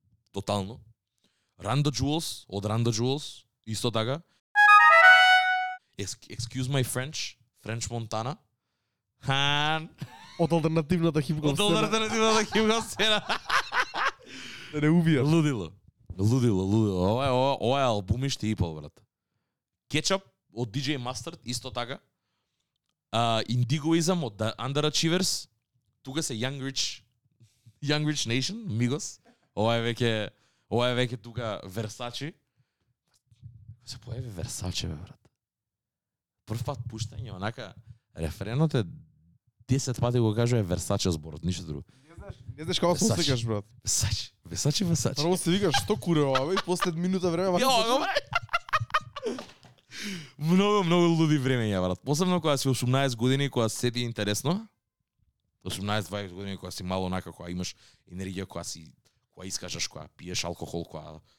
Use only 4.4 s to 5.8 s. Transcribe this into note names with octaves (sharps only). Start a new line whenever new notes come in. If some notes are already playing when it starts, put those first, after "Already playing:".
G#5
D#6
A#5
E5
F#5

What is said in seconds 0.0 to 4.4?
тотално. The Jewels, од the Jewels, исто така.